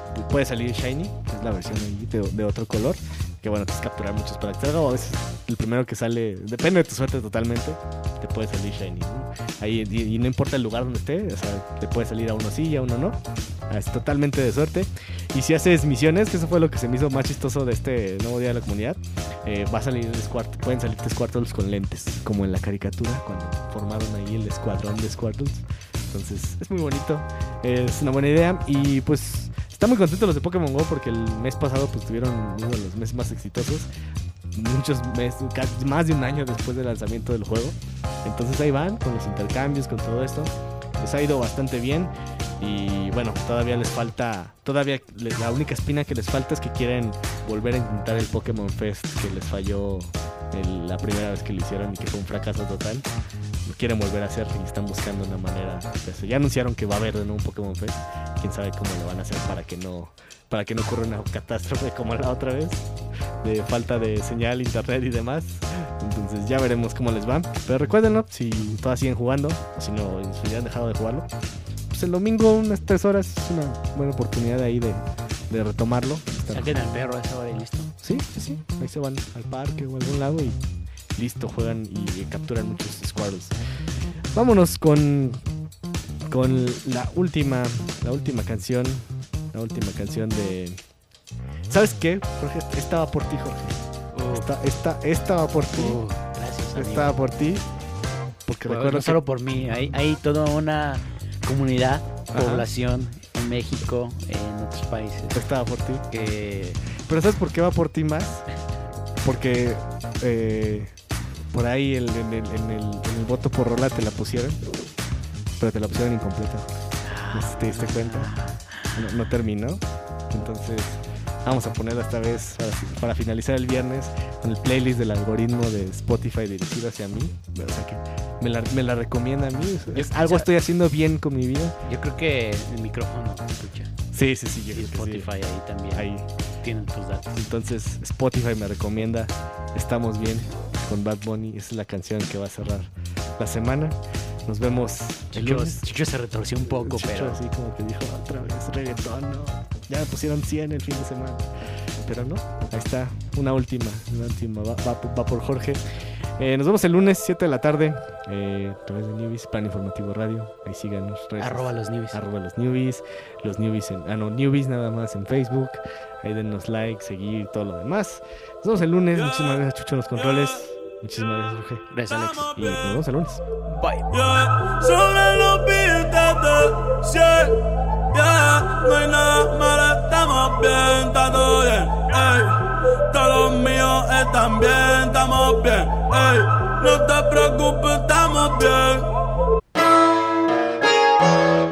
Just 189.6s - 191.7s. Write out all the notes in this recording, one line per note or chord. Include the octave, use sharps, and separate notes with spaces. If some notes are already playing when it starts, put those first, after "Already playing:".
A2 E4 E5
A#2
C#4 G#4 A#4
E2 C#5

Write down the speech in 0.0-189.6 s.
puede salir Shiny, que es la versión de, de otro color. Que bueno, tienes que capturar muchos para que. O a veces el primero que sale, depende de tu suerte totalmente, te puede salir Shiny. ¿no? Ahí, y, y no importa el lugar donde esté, o sea, te puede salir a uno sí y a uno no. Ah, Es totalmente de suerte. Y si haces misiones, que eso fue lo que se me hizo más chistoso de este nuevo día de la comunidad, eh, va a salir Squart pueden salir Squirtles con lentes, como en la caricatura, cuando formaron ahí el escuadrón de Squirtles. Entonces, es muy bonito, es una buena idea. Y pues, están muy contentos los de Pokémon Go porque el mes pasado pues tuvieron uno de los meses más exitosos. muchos meses, más de un año después del lanzamiento del juego. Entonces ahí van con los intercambios, con todo esto. Les ha ido bastante bien. Y bueno, todavía les falta, todavía la única espina que les falta es que quieren volver a intentar el Pokémon Fest que les falló la primera vez que lo hicieron y que fue un fracaso total. Quieren volver a hacer y están buscando una manera de hacer. Ya anunciaron que va a haber de nuevo un Pokémon Fest. Quién sabe cómo lo van a hacer para que no, para que no ocurra una catástrofe como la otra vez de falta de señal, internet y demás. Entonces ya veremos cómo les va. Pero recuérdenlo, si todavía siguen jugando, o si no, si ya han dejado de jugarlo, pues el domingo unas 3 horas es una buena oportunidad ahí de, de retomarlo. Saquen al perro a esa hora y listo. Sí, sí, sí. Ahí se van al parque o a algún lado y listo, juegan y capturan muchos Squirtles. Vámonos con, con la última, la última canción. La última canción de. ¿Sabes qué? Jorge, estaba por ti, Jorge. Esta, esta, estaba por ti. Uh, gracias, amigo. Estaba por ti. Porque Bueno, recuerdo no que- solo por mí, hay, hay toda una comunidad, Ajá. población en México, en otros países, estaba por ti. que Pero ¿sabes por qué va por ti más? Porque eh, por ahí el- en, el, en el- en el voto por rola te la pusieron, pero te la pusieron incompleta. Te diste cuenta. No, no terminó. Entonces vamos a ponerla esta vez para, para finalizar el viernes con el playlist del algoritmo de Spotify dirigido hacia mí. O sea que me la, me la recomienda a mí. Yo- algo o sea- estoy haciendo bien con mi vida. yo creo que el micrófono se escucha. Sí, sí, sí. Yo Y creo que sí. Spotify ahí también Ahí. tienen tus datos. Entonces Spotify me recomienda Estamos bien con Bad Bunny. Esa es la canción que va a cerrar la semana. Nos vemos Chicho. Chicho se retorció un poco, Chicho pero así como que dijo otra vez reggaetón, no. Ya me pusieron 100 el fin de semana. Pero no, ahí está, una última, una última, va, va- va por Jorge. Eh, nos vemos el lunes, 7 de la tarde, eh, a través de Newbies, Plan Informativo Radio. Ahí síganos. redes arroba los newbies. arroba los newbies, los newbies en, ah no, newbies nada más en Facebook, ahí denos like, seguir y todo lo demás. Nos vemos el lunes, muchísimas gracias Chucho en los controles, muchísimas gracias Jorge, Gracias, Alex. y nos vemos el lunes. Bye. Yeah, sobre los billetes de 100. Yeah, no hay nada malo, estamos bien, está todo bien. Ey, todos los míos están bien, estamos bien. Ey, no te preocupes, estamos bien.